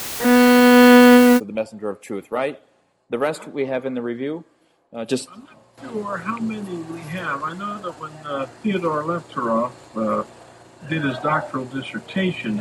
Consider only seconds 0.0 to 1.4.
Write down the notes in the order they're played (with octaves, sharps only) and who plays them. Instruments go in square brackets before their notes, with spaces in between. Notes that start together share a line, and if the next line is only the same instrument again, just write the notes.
[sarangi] B3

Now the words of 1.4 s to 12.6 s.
of the Messenger of Truth, right? The rest we have in the review. Uh, just I'm not sure how many we have. I know that when uh, Theodore Levterov uh, did his doctoral dissertation,